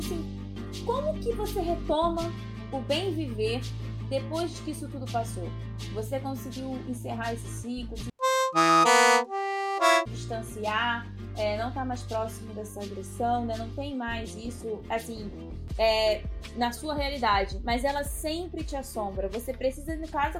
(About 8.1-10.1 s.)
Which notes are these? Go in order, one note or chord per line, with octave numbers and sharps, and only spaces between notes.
C5
E3 D#6
A#3 B3
G4
E4 F4 C#5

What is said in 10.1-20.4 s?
distanciar, é, não tá mais próximo dessa agressão, né? Não tem mais isso, assim, é, na sua realidade, mas ela sempre te assombra. Você precisa, no caso,